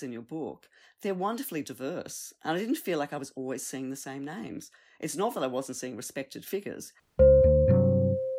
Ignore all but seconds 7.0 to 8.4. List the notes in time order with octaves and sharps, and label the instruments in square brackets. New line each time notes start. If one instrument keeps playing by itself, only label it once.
[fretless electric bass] C#2 [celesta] C5
[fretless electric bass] D2
G2 C3 F#3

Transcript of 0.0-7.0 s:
in your book, they're wonderfully diverse. And I didn't feel like I was always seeing the same names. It's not that I wasn't seeing respected figures.